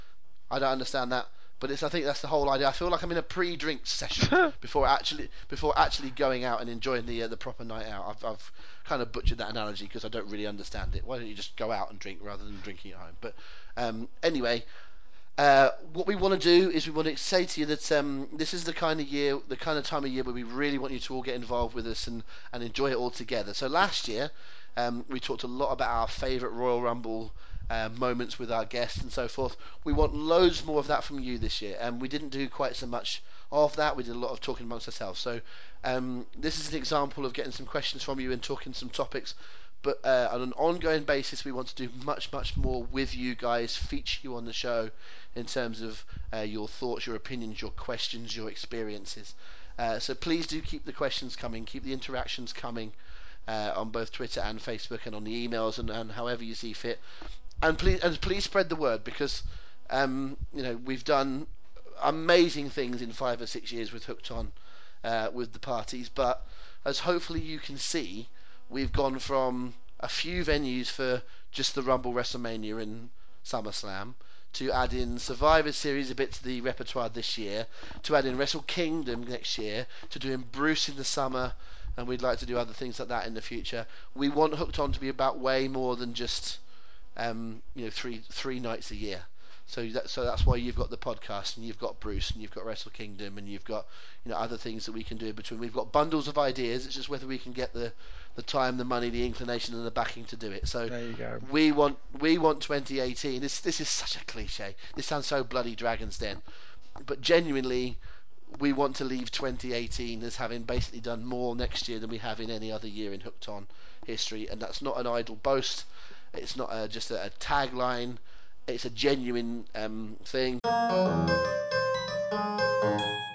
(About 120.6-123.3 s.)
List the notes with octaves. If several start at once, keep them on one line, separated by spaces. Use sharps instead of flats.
A#3
F#3
E2
C5
D5
C5
B5
D5
G#3
C5
G#2
G#5